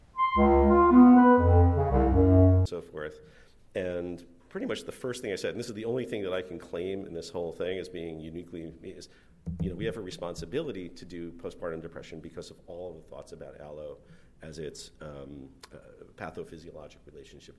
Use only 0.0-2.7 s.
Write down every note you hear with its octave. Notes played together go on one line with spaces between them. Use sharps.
C6
C#2
F4
B3
B4
F2
C#3
C2
F#2